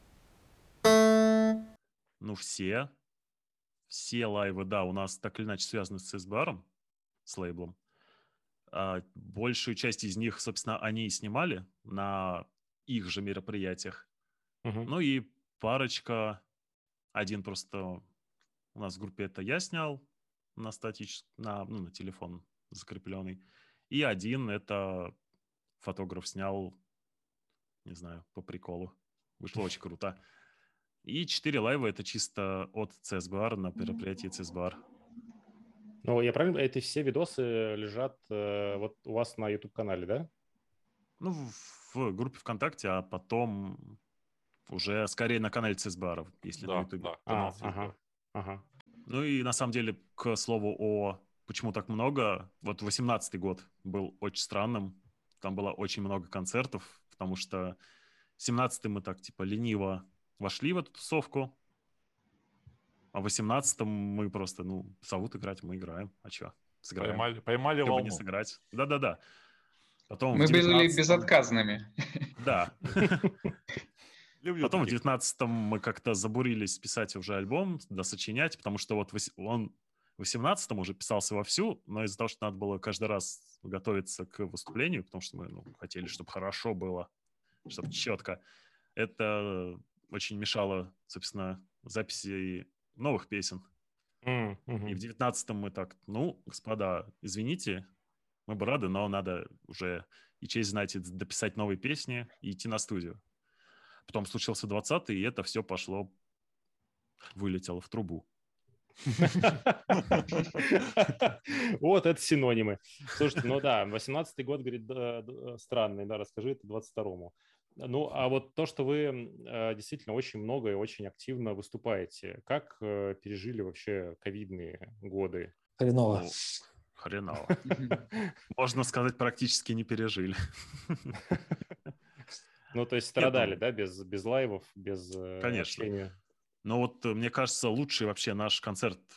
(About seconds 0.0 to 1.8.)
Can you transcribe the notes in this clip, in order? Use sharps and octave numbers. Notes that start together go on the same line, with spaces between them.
A3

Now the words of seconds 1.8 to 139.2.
ну, все, все лайвы, да, у нас так или иначе связаны с CSBR, с лейблом. А большую часть из них, собственно, они и снимали на их же мероприятиях. Мгм. Ну и парочка, один просто у нас в группе это я снял на статический, на, ну, на телефон закрепленный. И один это фотограф снял, не знаю, по приколу. Вышло очень круто. И четыре лайва это чисто от CSBR на мероприятии CSBR. Ну, я правильно, эти все видосы лежат э, вот у вас на YouTube-канале, да? Ну, в, в группе ВКонтакте, а потом уже скорее на канале CSBR, если на Да, YouTube. да, А, канал ага, ага. Ну и на самом деле, к слову о почему так много, вот 18 год был очень странным. Там было очень много концертов, потому что 17 мы так типа лениво вошли в эту тусовку, а в 18 мы просто, ну, зовут играть, мы играем. А что? Сыграем. Поймали, поймали волну. не сыграть. Да-да-да. Потом Мы были 19-м безотказными. Да. Люблю Потом в таких. 19-м мы как-то забурились писать уже альбом, да сочинять, потому что вот он в 18-м уже писался вовсю, но из-за того, что надо было каждый раз готовиться к выступлению, потому что мы ну, хотели, чтобы хорошо было, чтобы четко, это очень мешало, собственно, записи новых песен. Мгм. И в девятнадцатом мы так, ну, господа, извините, мы бы рады, но надо уже и честь знать, и дописать новые песни и идти на студию. Потом случился двадцатый, и это все пошло, вылетело в трубу. Вот это синонимы. Слушайте, ну да, 18-й год, говорит, да, странный, да, расскажи это 22-му. Ну, а вот то, что вы э, действительно очень много и очень активно выступаете, как э, пережили вообще ковидные годы? Хреново. Ну, хреново. Можно сказать, практически не пережили. Ну, то есть страдали, да, без, без лайвов, без э, Конечно. общения? Но вот, э, мне кажется, лучший вообще наш концерт,